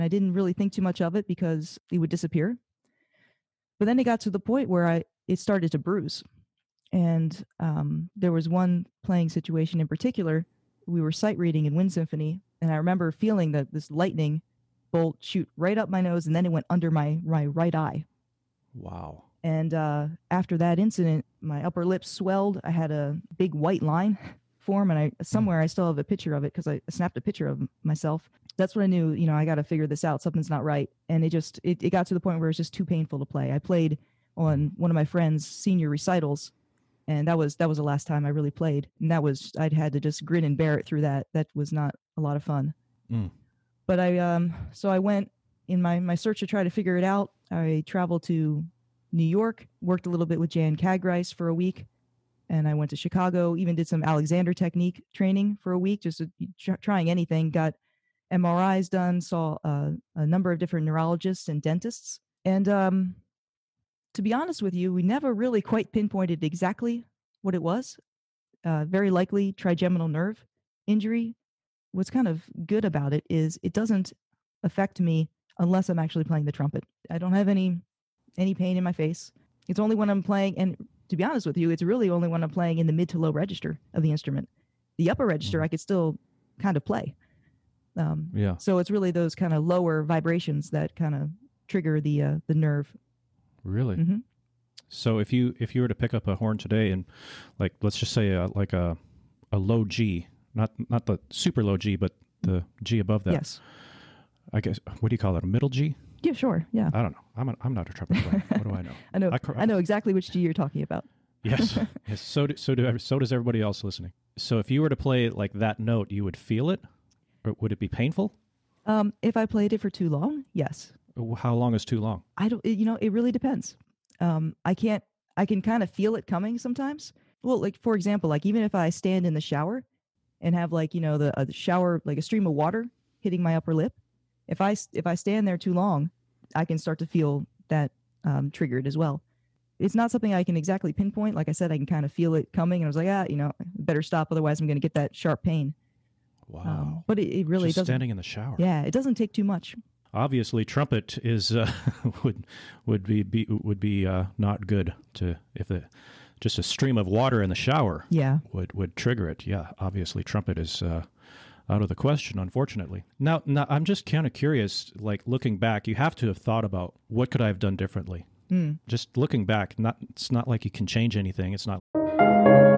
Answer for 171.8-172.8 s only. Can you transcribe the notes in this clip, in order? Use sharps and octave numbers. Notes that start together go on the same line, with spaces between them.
D#4
G#3 F5
C#3 C#5